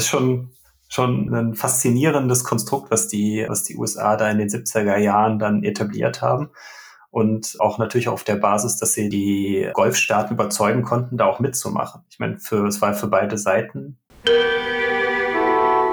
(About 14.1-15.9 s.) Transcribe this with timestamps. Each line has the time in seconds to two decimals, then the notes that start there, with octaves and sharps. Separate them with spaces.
14.27 B3 G4 A#4
15.34 E4 F#4 A4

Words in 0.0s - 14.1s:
ist schon, schon ein faszinierendes Konstrukt, was die, was die USA da in den 70er Jahren dann etabliert haben. Und auch natürlich auf der Basis, dass sie die Golfstaaten überzeugen konnten, da auch mitzumachen. Ich meine, für, es war für beide Seiten,